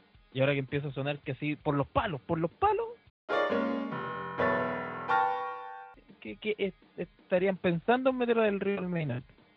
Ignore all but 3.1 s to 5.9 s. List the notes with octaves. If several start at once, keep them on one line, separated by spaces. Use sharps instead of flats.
D#4 F4 G#4 A#4 C#5 D5
G#3 A#3 C#4
F1
E1 B1 B4 C#5 E5 A6
B4 G5 A5 C#6 F6 A#6